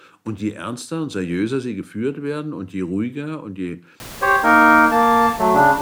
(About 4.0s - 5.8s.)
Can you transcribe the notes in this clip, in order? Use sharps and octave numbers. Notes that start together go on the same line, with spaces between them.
G4 C5 C#5
A#3 D#4 A#4
A#3 A5
F#3 A3
C#3 D4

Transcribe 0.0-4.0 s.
Und je ernster und seriöser sie geführt werden und je ruhiger und je